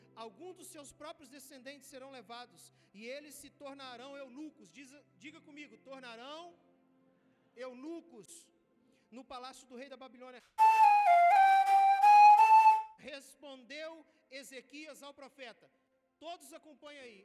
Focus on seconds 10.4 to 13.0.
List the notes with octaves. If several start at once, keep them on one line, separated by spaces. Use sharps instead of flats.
A5
G#5
F5
G#5
G5
G5
G#5
A5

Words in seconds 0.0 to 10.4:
Alguns dos seus próprios descendentes serão levados, e eles se tornarão eunucos. Diz, diga comigo: tornarão eunucos no palácio do rei da Babilônia.